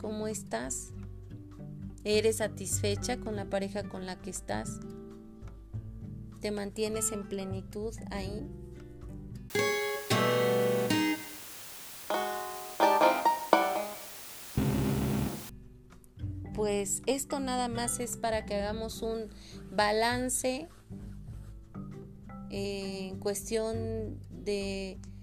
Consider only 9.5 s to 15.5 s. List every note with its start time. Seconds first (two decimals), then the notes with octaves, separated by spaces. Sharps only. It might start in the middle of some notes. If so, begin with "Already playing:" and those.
9.55 G#4 C#5
10.10 B2 E3 G3 A3 B3
10.90 D#4 G#4
12.10 G#3 F#4
12.80 G#3 D#4 G4 D5 A5
13.01 E3 G#3 C4 D#4 F4
13.25 A#5
13.53 G3 E4 D5 F#5
13.76 G#3
14.57 D1 C#2 C3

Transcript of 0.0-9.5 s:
¿Cómo estás? ¿Eres satisfecha con la pareja con la que estás? ¿Te mantienes en plenitud ahí?